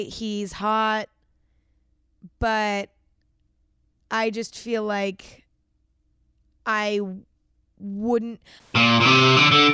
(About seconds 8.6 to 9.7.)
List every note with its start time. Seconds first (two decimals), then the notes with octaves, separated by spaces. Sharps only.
8.76 A#2
9.01 A#2
9.06 C3
9.37 D3
9.52 D3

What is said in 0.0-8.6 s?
He's hot, but I just feel like I wouldn't